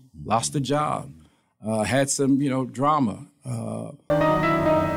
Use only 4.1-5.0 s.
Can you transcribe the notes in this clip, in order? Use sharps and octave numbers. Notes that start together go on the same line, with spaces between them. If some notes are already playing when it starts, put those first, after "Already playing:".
Already playing: D#3 D4 D5
D#4 D#5
F#3
E4 E5
F#2
D#4 D#5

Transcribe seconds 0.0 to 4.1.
lost a job, uh, had some, you know, drama, uh,